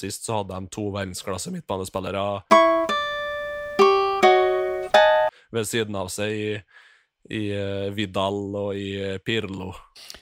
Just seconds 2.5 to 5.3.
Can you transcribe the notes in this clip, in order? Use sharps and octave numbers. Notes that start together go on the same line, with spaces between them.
E4 C#6
D5
G4 C#6
F#4 C#5 D#5
D#5 F#5 G#5 A5